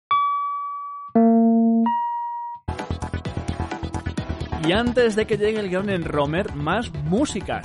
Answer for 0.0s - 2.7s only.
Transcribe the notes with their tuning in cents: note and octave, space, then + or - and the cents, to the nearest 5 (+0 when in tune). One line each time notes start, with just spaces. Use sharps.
D6 -45
A#3 -35
A#5 +30